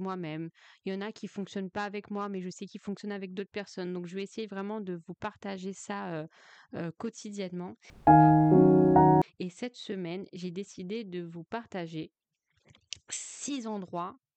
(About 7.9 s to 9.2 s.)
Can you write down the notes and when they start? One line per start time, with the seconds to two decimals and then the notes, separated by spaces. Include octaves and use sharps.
8.07 D#3 F5 G#5
8.51 F#3 C#4
8.96 D#3 F#5 A#5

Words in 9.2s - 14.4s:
Et cette semaine j'ai décidé de vous partager six endroits